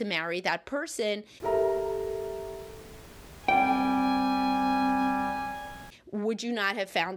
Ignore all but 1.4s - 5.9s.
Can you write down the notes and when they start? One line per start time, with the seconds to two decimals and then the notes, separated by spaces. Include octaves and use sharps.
1.42 G4 A4 A#4 E5 A#5
3.48 G3 C4 G5 G#5